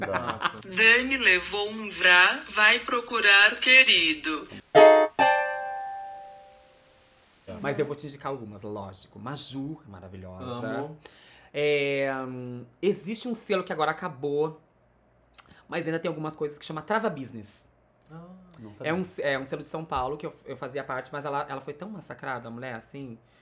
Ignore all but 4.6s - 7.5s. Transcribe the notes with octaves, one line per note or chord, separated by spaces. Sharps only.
D#4 F#4 G#4 A4 D#5 F5
C5 D5 G5 A5